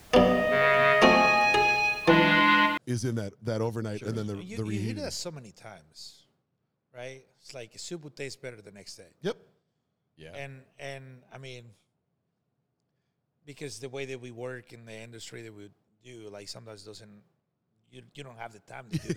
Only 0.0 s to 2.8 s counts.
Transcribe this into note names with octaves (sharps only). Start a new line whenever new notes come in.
G2 B3 D#5
C#3
A3 C4 F#4 G#5
G#4
E3 G#3 D4 C6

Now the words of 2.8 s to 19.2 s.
Is in that that overnight and then the, you, the you hear that so many times, right? It's like soup would taste better the next day. Yep. Yeah. and and I mean, because the way that we work in the industry that we do, like sometimes doesn't you you don't have the time to do that.